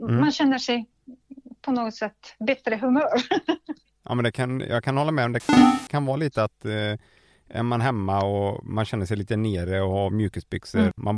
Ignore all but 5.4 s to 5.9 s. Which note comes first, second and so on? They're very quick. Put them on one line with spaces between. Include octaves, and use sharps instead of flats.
D4 B3 C4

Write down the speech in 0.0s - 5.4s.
man känner sig på något sätt bättre humör. Ja, men det kan, jag kan hålla med om det